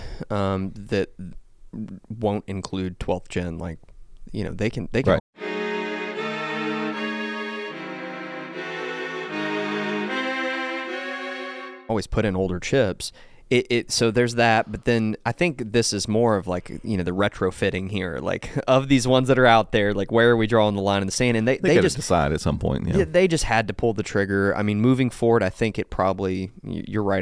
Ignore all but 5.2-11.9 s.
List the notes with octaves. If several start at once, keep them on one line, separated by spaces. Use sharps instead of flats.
F#3 A3 D#4 G#4
D#3 A3 D#4 A4
A3 D#4 G#4 C#5
D#3 F#3 C4 E4
E3 C4 F#4 A4
D#3 G#3 D#4 F#4
C4 E4 C5
C4 F#4 C#5